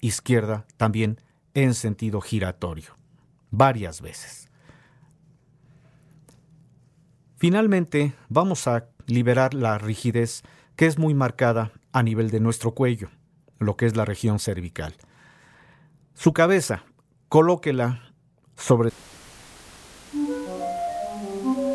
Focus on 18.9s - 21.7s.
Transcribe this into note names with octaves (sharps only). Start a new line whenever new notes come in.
D4
B4
F#3
F5
D#5
G#3
G3
C4
C#5